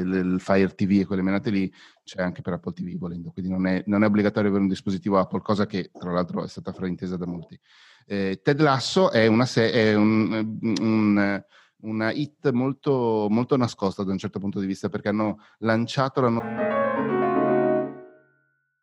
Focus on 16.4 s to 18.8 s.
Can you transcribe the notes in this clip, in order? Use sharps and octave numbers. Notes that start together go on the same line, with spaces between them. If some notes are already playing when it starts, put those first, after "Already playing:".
Already playing: A#2 A3 A4
A#2 A3 D#5
C#5
C5
C#3 A3 A#4
F#4
F4
C#3 A3 D#4
F#4
D#4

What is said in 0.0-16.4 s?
le, il Fire TV e quelle menate lì, c'è anche per Apple TV volendo, quindi non è, non è obbligatorio avere un dispositivo Apple, cosa che tra l'altro è stata fraintesa da molti. Eh, Ted Lasso è, una se- è un, un una hit molto, molto nascosta da un certo punto di vista perché hanno lanciato l'anno